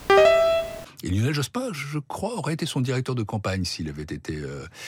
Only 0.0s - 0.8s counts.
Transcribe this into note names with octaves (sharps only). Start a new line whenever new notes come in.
G4
D#5
E5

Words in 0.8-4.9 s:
Et Lionel Jospin, je crois, aurait été son directeur de campagne s'il avait été euh,